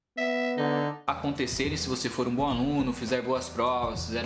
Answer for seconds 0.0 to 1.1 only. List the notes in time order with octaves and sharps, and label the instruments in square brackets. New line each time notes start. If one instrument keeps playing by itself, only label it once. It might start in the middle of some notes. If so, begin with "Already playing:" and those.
[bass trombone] B3 [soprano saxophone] E5
[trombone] D3 [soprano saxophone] D#4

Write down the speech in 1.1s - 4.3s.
acontecerem se você for um bom aluno, fizer boas provas, fizer